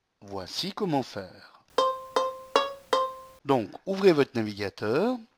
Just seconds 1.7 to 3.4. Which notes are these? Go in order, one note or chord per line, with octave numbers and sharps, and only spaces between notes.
C5
C5
C#5
C5